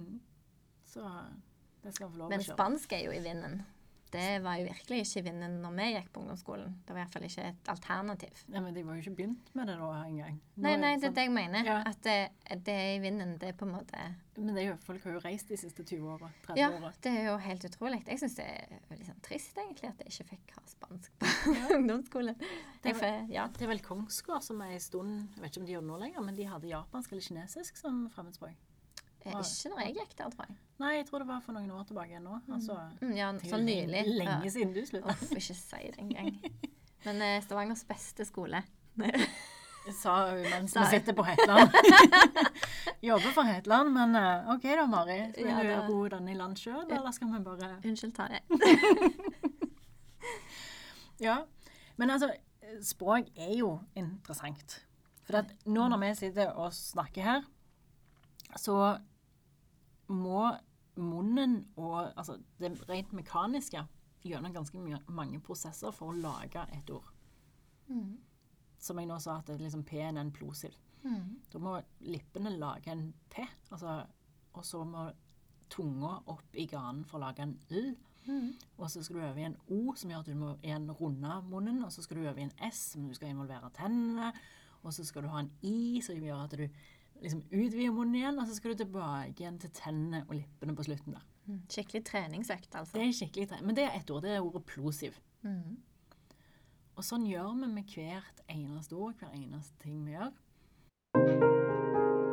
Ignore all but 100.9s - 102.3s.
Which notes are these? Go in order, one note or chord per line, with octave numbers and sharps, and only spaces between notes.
C3 D#3 C5
A#4
G#4
G#4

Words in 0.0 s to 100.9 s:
-hmm. lov Men spansk er jo i vinden. Det var jo virkelig ikke i vinden når vi gikk på ungdomsskolen. Det var iallfall ikke et alternativ. Ja, men de var jo ikke begynt med det da engang. Nei, nei, det er det jeg mener. Ja. At det, det er i vinden. Det er på en måte Men det jo, folk har jo reist de siste 20 åra. 30 Ja, åra. det er jo helt utrolig. Jeg syns det er litt sånn trist, egentlig, at jeg ikke fikk ha spansk på ungdomsskolen. Det er, var- ja. Det er vel Kongsgård som er en stund Jeg vet ikke om de gjør det nå lenger, men de hadde japansk eller kinesisk som fremmedspråk. Eh, Ikke når jeg gikk der, tror jeg. Nei, jeg tror det var for noen år tilbake ennå. nå. Altså, Mm, ja, det sånn nylig. Lenge siden du slutta. Uff, ikke si det engang. Men eh, Stavangers beste skole. Sa hun mens vi sitter på Hetland. Jobber for Hetland, men eh, OK da, Mari. Skal Ja, du det- ro den i land sjøl, eller skal vi bare Unnskyld, Tarjei. Ja. Men altså, språk er jo interessant. For nå når vi sitter og snakker her, så må munnen og altså det rent mekaniske gjennom ganske mange prosesser for å lage et ord. Som jeg nå sa, at det liksom P-en er en plosiv. Da må lippene lage en P, altså, og så må tunga opp i ganen for å lage en L. Og så skal du øve i en O, som gjør at du må igjen runde munnen. Og så skal du øve i en S, som du skal involvere tennene. Og så skal du ha en I, som gjør at du liksom utvide munnen igjen. Og så skal du tilbake igjen til tennene og lippene på slutten der. Mm, Skikkelig treningsøkt, altså. Det er skikkelig trening. Men det er ett ord. Det er ordet plosiv. Og sånn gjør vi med hvert eneste ord, hver eneste ting vi gjør.